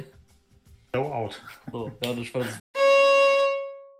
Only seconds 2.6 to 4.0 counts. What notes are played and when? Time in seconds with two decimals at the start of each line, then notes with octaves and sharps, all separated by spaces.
2.76 C#5